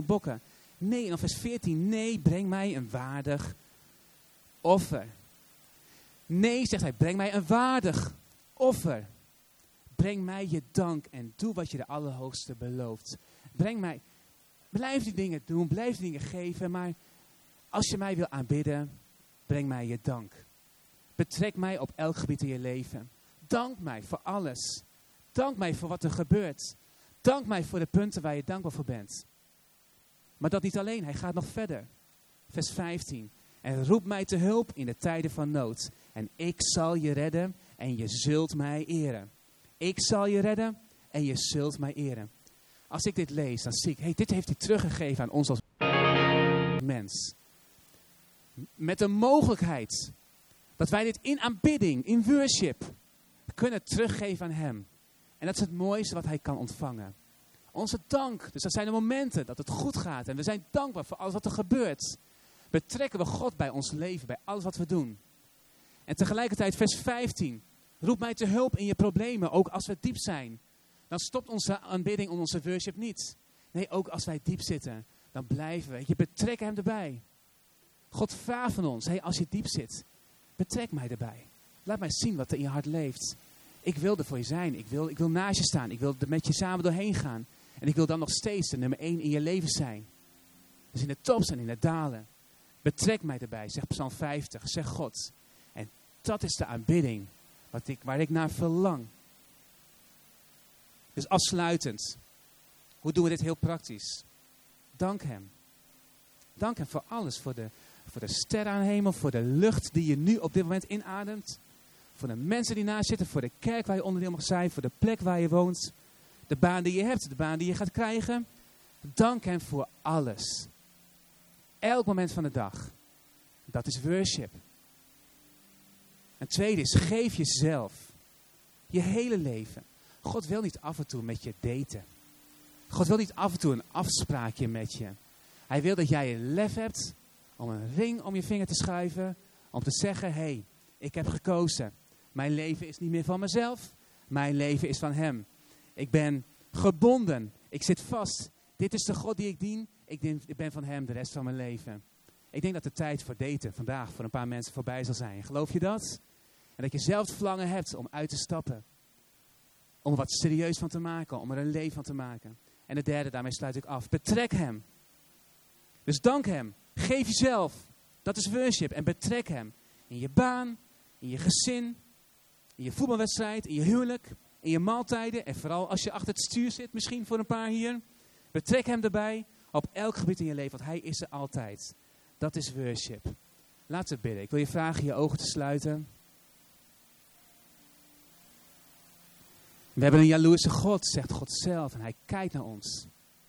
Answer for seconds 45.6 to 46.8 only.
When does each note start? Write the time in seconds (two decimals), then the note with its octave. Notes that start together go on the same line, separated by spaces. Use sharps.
45.81 F2 C#3 F3 A#4 D#5
45.93 G#4 C#5
46.04 A#4 D#5
46.15 A#4 D#5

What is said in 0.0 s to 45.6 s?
bokken? Nee, en dan vers 14, nee, breng mij een waardig offer. Nee, zegt hij, breng mij een waardig offer. Breng mij je dank en doe wat je de Allerhoogste belooft. Breng mij, blijf die dingen doen, blijf die dingen geven, maar als je mij wil aanbidden, breng mij je dank. Betrek mij op elk gebied in je leven. Dank mij voor alles. Dank mij voor wat er gebeurt. Dank mij voor de punten waar je dankbaar voor bent. Maar dat niet alleen, hij gaat nog verder. Vers 15. En roep mij te hulp in de tijden van nood. En ik zal je redden en je zult mij eren. Ik zal je redden en je zult mij eren. Als ik dit lees, dan zie ik, hey, dit heeft hij teruggegeven aan ons als